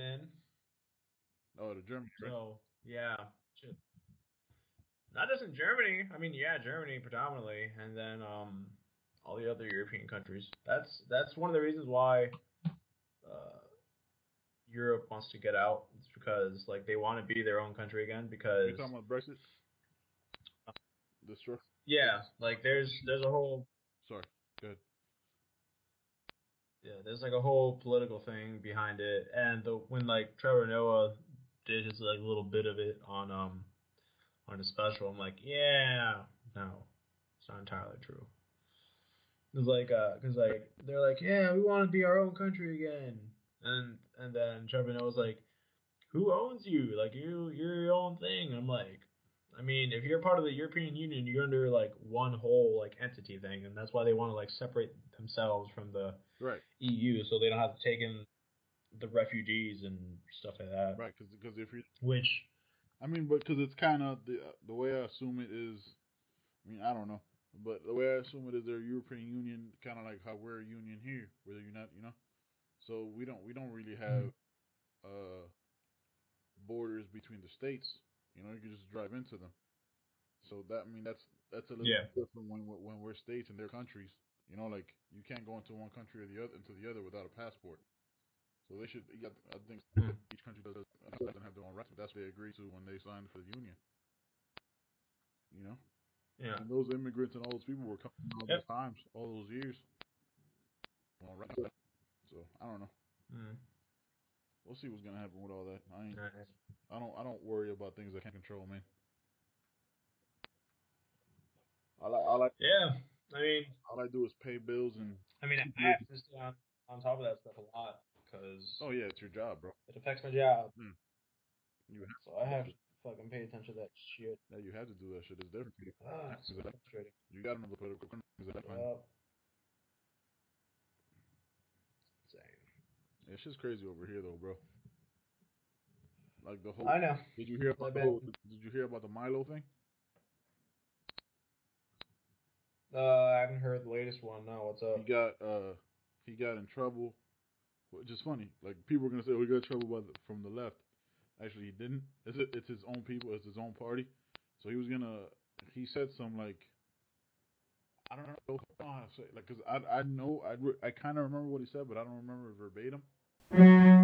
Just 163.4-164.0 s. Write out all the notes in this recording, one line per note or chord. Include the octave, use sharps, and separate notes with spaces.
F#3